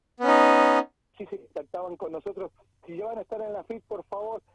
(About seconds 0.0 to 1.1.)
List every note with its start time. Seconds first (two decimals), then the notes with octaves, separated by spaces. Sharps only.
0.20 B3
0.24 C#4
0.28 D#4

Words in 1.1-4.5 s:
sí se contactaban con nosotros, si ya van a estar en la FIT, por favor,